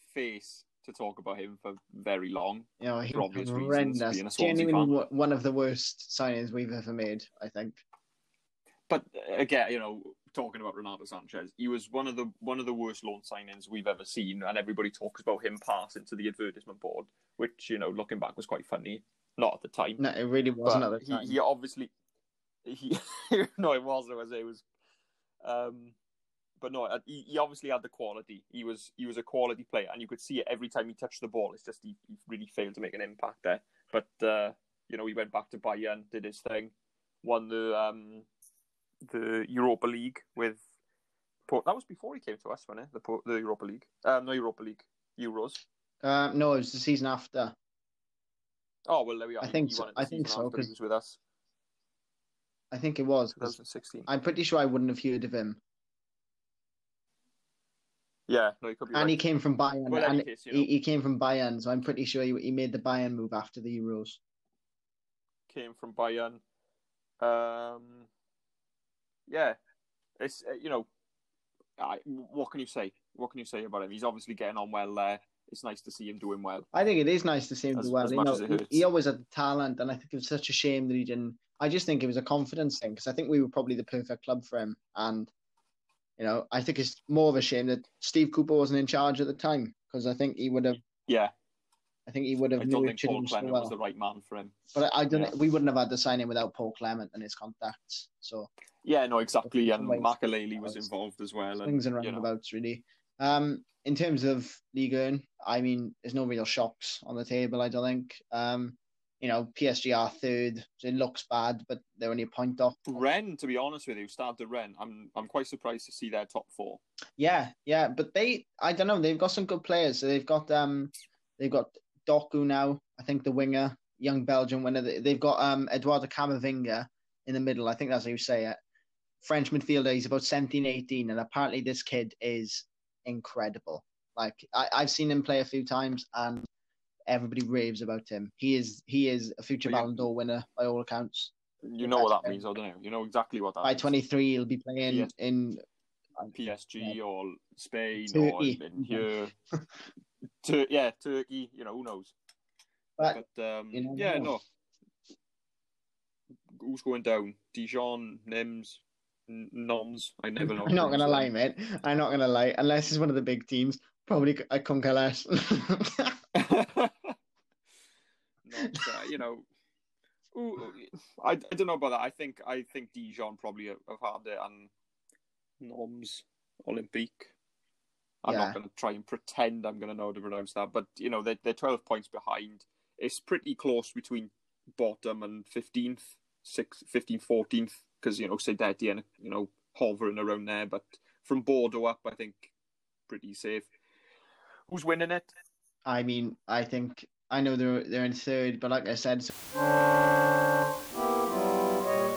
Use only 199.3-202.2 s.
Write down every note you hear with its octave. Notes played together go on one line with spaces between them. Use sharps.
D3 C#4 D4 C5
A#3 B3 E4 G4
F#3 G3 B3 E4 F4
A#2 G3 C#5 D#5